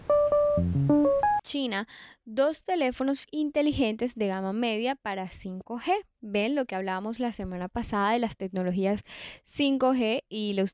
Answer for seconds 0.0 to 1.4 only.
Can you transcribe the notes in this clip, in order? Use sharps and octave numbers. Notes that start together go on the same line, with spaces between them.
D5
D5
F2
C#3
D4
C#5
G#5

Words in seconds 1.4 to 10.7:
China dos teléfonos inteligentes de gama media para 5G. Ven lo que hablábamos la semana pasada de las tecnologías 5G y los